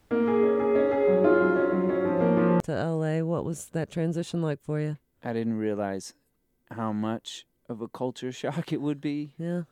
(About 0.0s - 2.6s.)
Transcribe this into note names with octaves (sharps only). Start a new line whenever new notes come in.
A#3
G#4
C#4
G#4
C#4
G#4
F#3
F4
F#3
C#4
F#3
C#4
F3
A#3
F3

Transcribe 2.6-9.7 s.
to L.A. What was that transition like for you? I didn't realize how much of a culture shock it would be. Yeah.